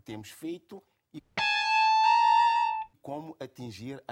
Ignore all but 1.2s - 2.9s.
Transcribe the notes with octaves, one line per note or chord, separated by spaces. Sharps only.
G#5 A5
A#5